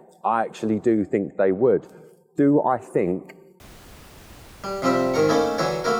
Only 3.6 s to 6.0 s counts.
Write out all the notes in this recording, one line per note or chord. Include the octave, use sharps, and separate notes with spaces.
G3
C3 F3 G3 C4 E5 B5
G#2 D#3 A#4 A#5 C#6
A3 A#3 C#4 D#4 E4 A4
D3 E3 F#3 E4 F#4 C#5
A3 A#3 E4 F#4 A#4